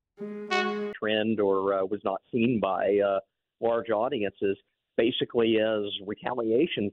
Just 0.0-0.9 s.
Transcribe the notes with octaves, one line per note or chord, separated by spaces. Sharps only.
G#3
G#3 F#4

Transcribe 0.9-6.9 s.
trend or uh, was not seen by uh, large audiences basically as retaliation